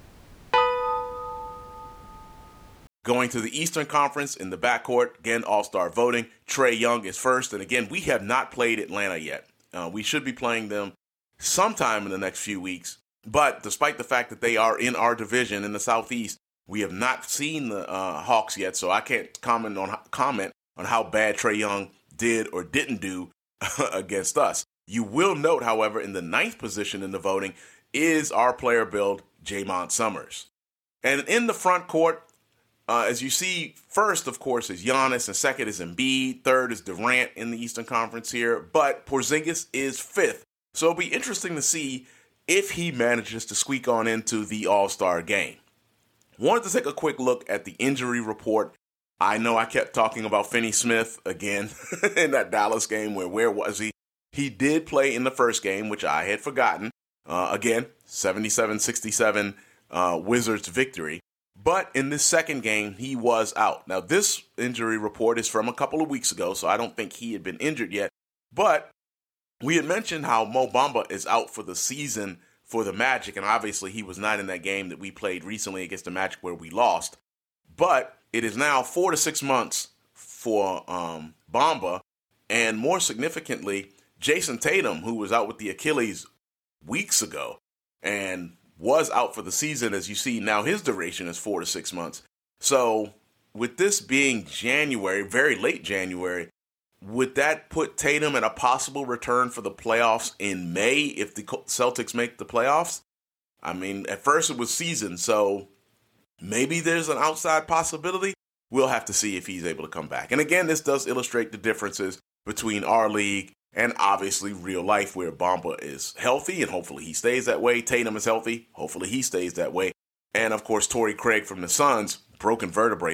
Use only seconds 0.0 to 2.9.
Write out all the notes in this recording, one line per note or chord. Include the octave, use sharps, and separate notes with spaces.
B4 A5 D#6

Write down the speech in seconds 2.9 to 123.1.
Going to the Eastern Conference in the backcourt, again, all star voting. Trae Young is first. And again, we have not played Atlanta yet. Uh, we should be playing them sometime in the next few weeks. But despite the fact that they are in our division in the Southeast, we have not seen the uh, Hawks yet, so I can't comment on comment on how bad Trae Young did or didn't do against us. You will note, however, in the ninth position in the voting is our player build, Jaymont Summerz. And in the front court, uh, as you see, first, of course, is Giannis, and second is Embiid. Third is Durant in the Eastern Conference here, but Porzingis is fifth. So it'll be interesting to see if he manages to squeak on into the All Star game. Wanted to take a quick look at the injury report. I know I kept talking about Finney Smith again in that Dallas game where where was he? He did play in the first game, which I had forgotten. Uh, again, 77 67 uh, Wizards victory. But in this second game, he was out. Now, this injury report is from a couple of weeks ago, so I don't think he had been injured yet. But we had mentioned how Mo Bamba is out for the season for the Magic, and obviously he was not in that game that we played recently against the Magic where we lost. But it is now four to six months for um, Bamba, and more significantly, Jayson Tatum, who was out with the Achilles weeks ago, and was out for the season. As you see, now his duration is four to six months. So, with this being January, very late January, would that put Tatum in a possible return for the playoffs in May if the Celtics make the playoffs? I mean, at first it was season, so maybe there's an outside possibility. We'll have to see if he's able to come back. And again, this does illustrate the differences between our league and obviously real life where Bamba is healthy and hopefully he stays that way. Tatum is healthy. Hopefully he stays that way. And of course, Torrey Craig from the Suns, broken vertebrae.